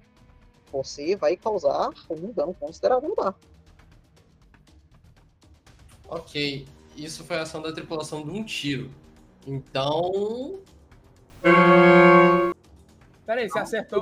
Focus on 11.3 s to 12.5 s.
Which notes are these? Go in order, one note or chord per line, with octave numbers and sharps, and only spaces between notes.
F3 F#3 C#5